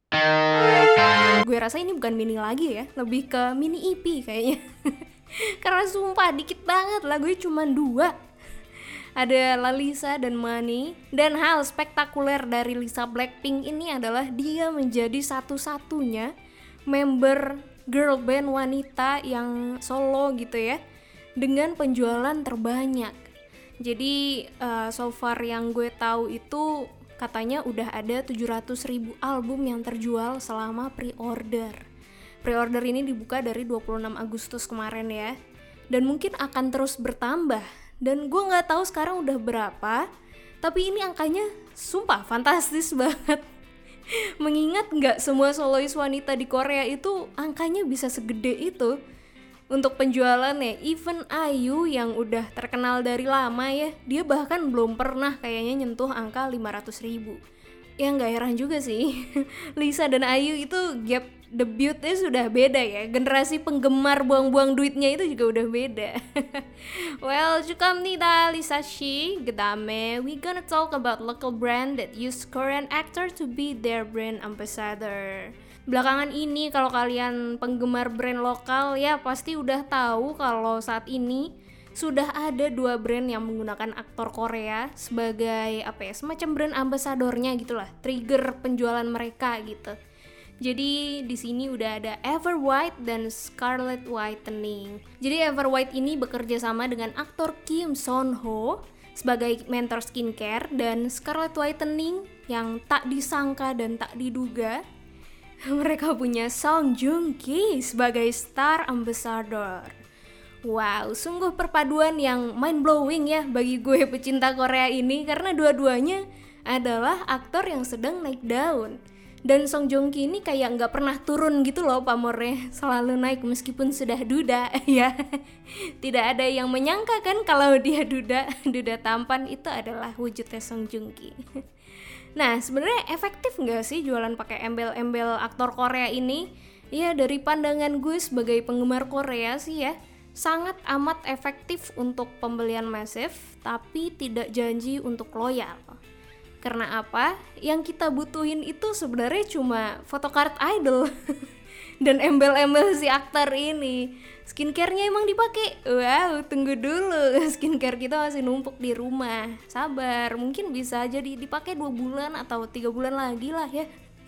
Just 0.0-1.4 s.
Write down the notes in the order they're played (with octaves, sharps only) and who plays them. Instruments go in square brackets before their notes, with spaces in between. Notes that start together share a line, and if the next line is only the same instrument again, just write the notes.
[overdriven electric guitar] D#3
[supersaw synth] A4 F5
[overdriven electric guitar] G#3 C5 [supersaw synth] C6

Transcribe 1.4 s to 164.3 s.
Gue rasa ini bukan mini lagi ya, lebih ke mini EP kayaknya. Karena sumpah dikit banget lagunya cuma dua ada Lalisa dan Mani. Dan hal spektakuler dari Lisa Blackpink ini adalah dia menjadi satu-satunya member girl band wanita yang solo gitu ya dengan penjualan terbanyak. Jadi uh, so far yang gue tahu itu katanya udah ada 700 ribu album yang terjual selama pre-order. Pre-order ini dibuka dari 26 Agustus kemarin ya. Dan mungkin akan terus bertambah dan gue nggak tahu sekarang udah berapa tapi ini angkanya sumpah fantastis banget. Mengingat nggak semua solois wanita di Korea itu angkanya bisa segede itu. Untuk penjualannya even Ayu yang udah terkenal dari lama ya dia bahkan belum pernah kayaknya nyentuh angka 500 ribu. Ya nggak heran juga sih. Lisa dan Ayu itu gap debutnya sudah beda ya. Generasi penggemar buang-buang duitnya itu juga udah beda. Well nih Lisa Shi. Gedame. We gonna talk about local brand that use Korean actor to be their brand ambassador. Belakangan ini kalau kalian penggemar brand lokal ya pasti udah tahu kalau saat ini sudah ada dua brand yang menggunakan aktor Korea sebagai apa ya semacam brand ambasadornya gitulah. Trigger penjualan mereka gitu jadi di sini udah ada Everwhite dan Scarlet Whitening. Jadi Everwhite ini bekerja sama dengan aktor Kim Son Ho sebagai mentor skincare dan Scarlet Whitening yang tak disangka dan tak diduga mereka punya Song Joong Ki sebagai star ambassador. Wow, sungguh perpaduan yang mind blowing ya bagi gue pecinta Korea ini karena dua-duanya adalah aktor yang sedang naik daun. Dan Song Joong Ki ini kayak nggak pernah turun gitu loh pamornya, selalu naik meskipun sudah duda ya. Tidak ada yang menyangka kan kalau dia duda, duda tampan itu adalah wujudnya Song Joong Ki. Nah, sebenarnya efektif nggak sih jualan pakai embel-embel aktor Korea ini? Ya dari pandangan gue sebagai penggemar Korea sih ya, sangat amat efektif untuk pembelian masif, tapi tidak janji untuk loyal. Karena apa? Yang kita butuhin itu sebenarnya cuma photocard idol dan embel-embel si aktor ini. Skincare-nya emang dipakai. Wow, tunggu dulu. Skincare kita masih numpuk di rumah. Sabar, mungkin bisa jadi dipakai dua bulan atau tiga bulan lagi lah ya.